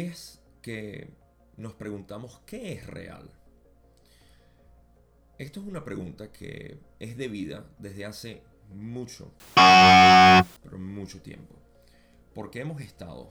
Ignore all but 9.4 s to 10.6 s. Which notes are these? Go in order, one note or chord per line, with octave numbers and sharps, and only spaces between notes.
F#2 F#4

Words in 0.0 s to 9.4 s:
es que nos preguntamos qué es real. Esto es una pregunta que es debida desde hace mucho,